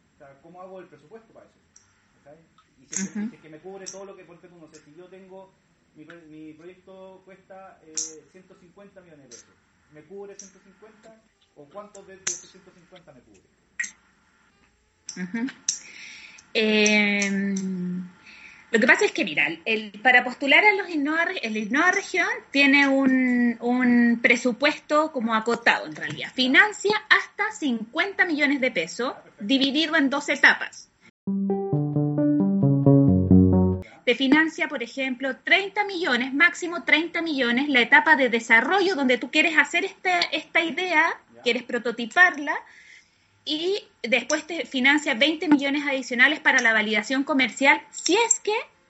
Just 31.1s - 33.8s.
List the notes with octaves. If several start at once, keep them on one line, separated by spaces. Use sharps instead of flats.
G3
G4
D3
D3
D4
G3
C#3
C#3
F#2
F#2
F#3